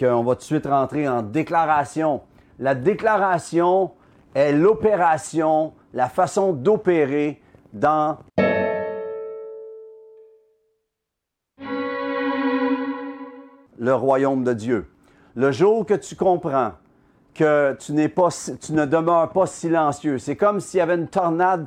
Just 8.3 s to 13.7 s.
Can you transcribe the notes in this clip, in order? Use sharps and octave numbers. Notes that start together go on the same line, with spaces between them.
A4 C#5 D#5
C#4 B4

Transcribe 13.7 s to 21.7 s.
le royaume de Dieu. Le jour que tu comprends que tu n'es pas, tu ne demeures pas silencieux, c'est comme s'il y avait une tornade